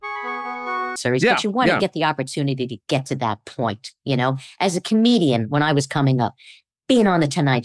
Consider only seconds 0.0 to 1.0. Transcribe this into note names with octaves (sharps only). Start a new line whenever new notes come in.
G#4 C#6
B5
B3 C#6
B3
F#4 C#6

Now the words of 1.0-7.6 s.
Series, Yeah, but you want to yeah. get the opportunity to get to that point. You know, as a comedian, when I was coming up, being on the Tonight